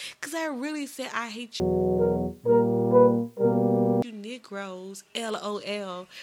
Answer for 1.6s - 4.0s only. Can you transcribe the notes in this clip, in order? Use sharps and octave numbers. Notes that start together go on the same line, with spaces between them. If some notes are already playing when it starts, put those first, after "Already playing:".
Already playing: E2 B2 F#3
A#4
A#2 G3 A#3 A#4
B4
B2 G3 A#3 A#4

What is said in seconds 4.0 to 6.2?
you Negroes, LOL.